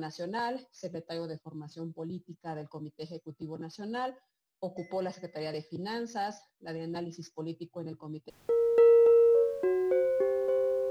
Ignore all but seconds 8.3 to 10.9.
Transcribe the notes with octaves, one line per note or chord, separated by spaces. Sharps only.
A#4
A#4
A#4
C#5
F#4
C5
G4
C5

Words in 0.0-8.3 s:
nacional, secretario de formación política del Comité Ejecutivo Nacional, ocupó la Secretaría de Finanzas, la de Análisis Político en el Comité